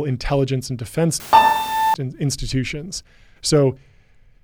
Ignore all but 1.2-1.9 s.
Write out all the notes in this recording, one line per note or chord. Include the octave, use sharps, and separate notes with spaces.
A5